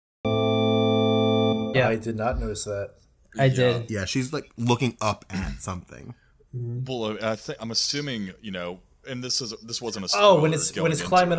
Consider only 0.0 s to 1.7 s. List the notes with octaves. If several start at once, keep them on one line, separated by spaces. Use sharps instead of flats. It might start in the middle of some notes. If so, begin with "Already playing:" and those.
A2 A3 C4 D6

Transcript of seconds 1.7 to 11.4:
Yeah. I did not notice that. I did. yeah, she's like looking up at something. Well, I think I'm assuming you know, and this is this wasn't a Oh, when it's when it's climbing it.